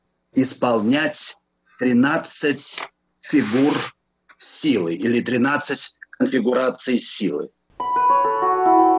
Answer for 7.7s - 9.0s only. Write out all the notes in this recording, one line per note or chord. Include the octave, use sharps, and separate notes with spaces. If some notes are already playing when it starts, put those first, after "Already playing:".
B5
B4
C#5
A4
F#4
E4
G5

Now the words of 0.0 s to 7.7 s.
исполнять 13 фигур силы или 13 конфигураций силы.